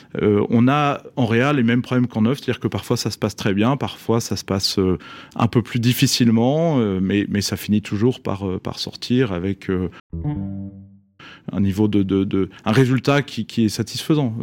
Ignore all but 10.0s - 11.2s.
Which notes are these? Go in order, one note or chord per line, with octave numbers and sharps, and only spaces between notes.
E2
D3
G2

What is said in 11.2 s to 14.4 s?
un niveau de, de, de un résultat qui, qui est satisfaisant.